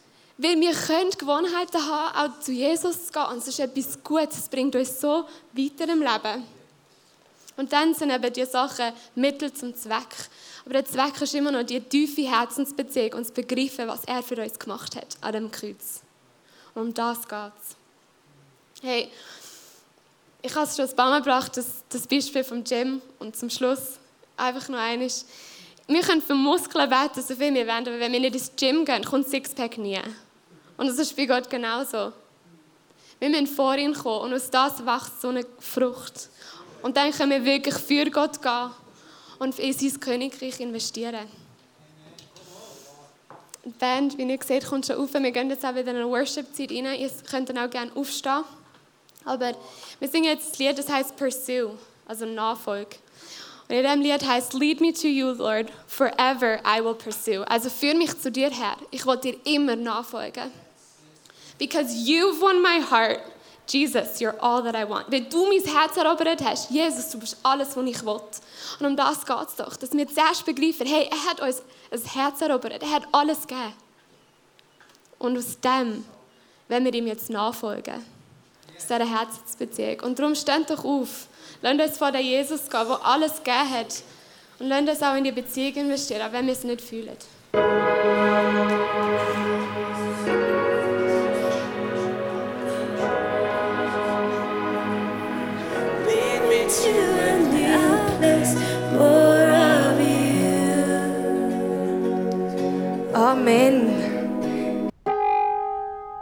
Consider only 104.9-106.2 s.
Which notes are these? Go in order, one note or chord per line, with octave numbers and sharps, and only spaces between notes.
G#4 G5